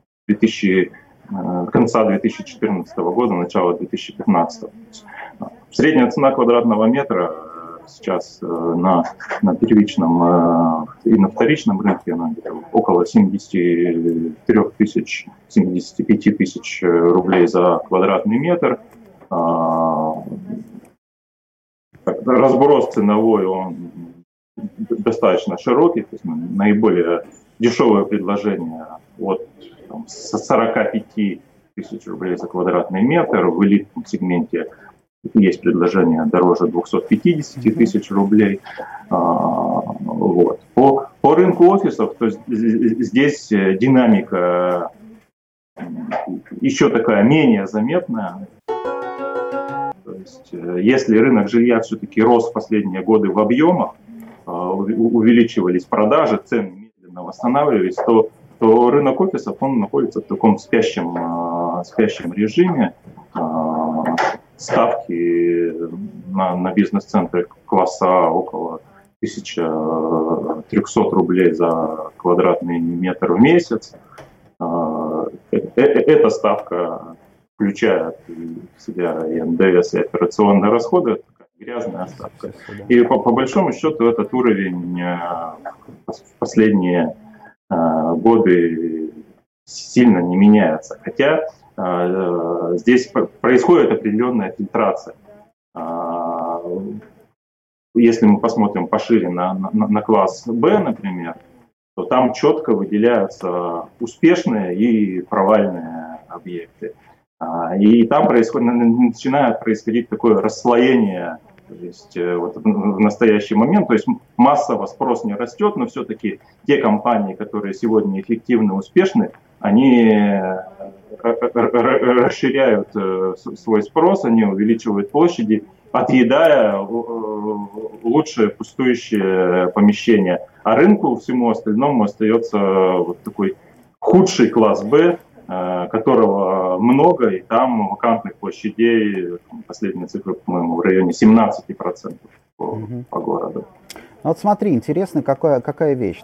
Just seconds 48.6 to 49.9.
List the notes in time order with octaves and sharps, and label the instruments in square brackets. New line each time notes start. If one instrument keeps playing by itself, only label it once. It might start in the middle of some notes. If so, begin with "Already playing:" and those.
[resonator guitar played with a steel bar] F#4 [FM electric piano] A4
[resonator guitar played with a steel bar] C#4 [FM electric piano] B4
[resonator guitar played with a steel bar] F#4
C#4
[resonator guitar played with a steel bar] F#4 [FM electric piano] B4
[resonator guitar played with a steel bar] C#4
C#3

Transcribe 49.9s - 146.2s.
То есть, э, если рынок жилья все-таки рос в последние годы в объемах, увеличивались продажи, цены медленно восстанавливались, то, то рынок офисов он находится в таком спящем, спящем режиме. А, ставки на, на бизнес-центры класса А около 1300 рублей за квадратный метр в месяц. Э, э, эта ставка включает в себя и НДС, и операционные расходы грязная остатка. И по, по большому счету этот уровень э, в последние э, годы сильно не меняется. Хотя э, здесь происходит определенная фильтрация. Если мы посмотрим пошире на, на, на класс Б, например, то там четко выделяются успешные и провальные объекты. И там происходит, начинает происходить такое расслоение то есть э, вот в настоящий момент, то есть массово спрос не растет, но все-таки те компании, которые сегодня эффективны, успешны, они э, расширяют э, свой спрос, они увеличивают площади, отъедая лучшее пустующее помещение. А рынку всему остальному остается вот такой худший класс Б, Э, которого много, и там вакантных площадей, последние цифры, по-моему, в районе 17% по, угу. по городу. Ну вот смотри, интересно, какая, какая вещь.